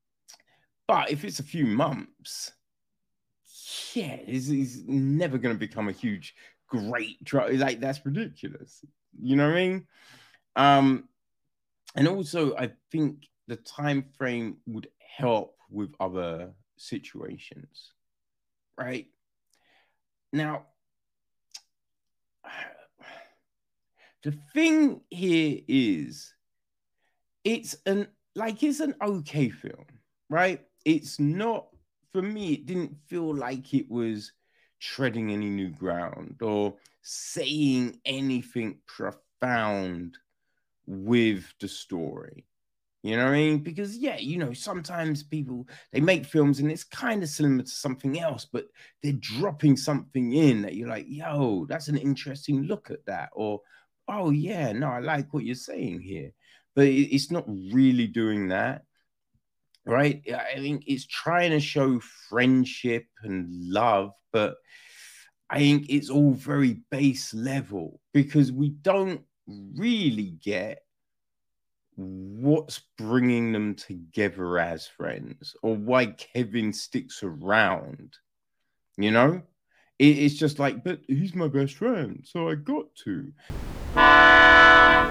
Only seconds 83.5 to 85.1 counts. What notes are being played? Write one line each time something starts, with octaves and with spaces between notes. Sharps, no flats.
D3 B3 E4